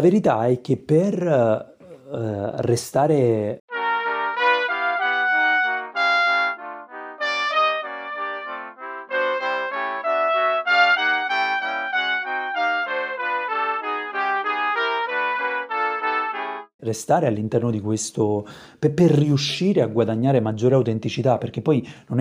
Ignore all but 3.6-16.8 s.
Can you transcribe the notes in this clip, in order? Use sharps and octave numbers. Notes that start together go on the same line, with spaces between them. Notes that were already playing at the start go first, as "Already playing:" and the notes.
A3 C#4 F#4 A#4
A3 D4 G4
A3 D4 F4 B4
B3 E4 G4 F5
B3 E4 G4 F#5
A#3 D#4 G4
A#3 D#4 F#4
G#3 C#4 E4 G4 F5
A3 C#4 E4 G4
A3 D4 F4
B3 D#4 G4
A#3 C#4 F#4 D5
A#3 D4 G4 D#5
A#3 C#4 F#4 D5
A#3 D4 G4
A3 C4 F4
C4 E4 G4
G3 B3 D4 F#4 C5
G3 C4 E4 G4 C5
A3 C#4 E4 G4 C#5
B3 D4 F#4 E5
A3 C#4 F#4
A3 D4 G4 F5
A#3 D#4 G4 F#5
A3 C#4 E4 G4 G5
G3 A#3 C#4 E4 G5
G#3 C#4 F#4 F#5
C4 D#4 F#4 G5
A#3 D#4 G4 F5
A3 D4 F#4 C5
B3 D4 F4 B4
A3 D4 G4 A4
B3 D#4 F#4 G#4
G#3 C#4 F#4 G4
B3 D#4 G4 G#4
C4 E4 G4 A#4
A3 D4 F#4 B4
A#3 C#4 F#4
A#3 D4 F4 A4
B3 D#4 G4 A4
A3 C#4 E4 G4 G#4